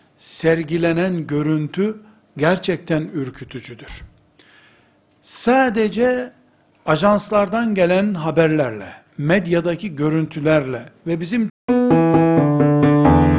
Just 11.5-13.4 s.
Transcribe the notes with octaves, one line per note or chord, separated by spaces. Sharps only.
B3
E3
E3
D3
D3
D3
E2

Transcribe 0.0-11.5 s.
sergilenen görüntü gerçekten ürkütücüdür. Sadece ajanslardan gelen haberlerle, medyadaki görüntülerle ve bizim